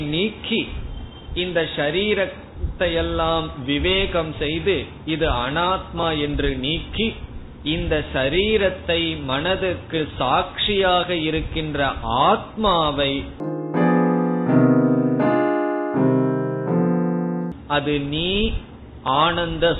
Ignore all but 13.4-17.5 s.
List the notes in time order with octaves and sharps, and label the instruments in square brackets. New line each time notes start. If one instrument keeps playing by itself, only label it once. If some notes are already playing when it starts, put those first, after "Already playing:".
Already playing: [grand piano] D#3 G#3 D4 F4 C5
F3 B3 D4 G#4 D5
C3 D#3 B3
G#3 D4 F4
C3 D#3 G3 C4
D3 F3 B3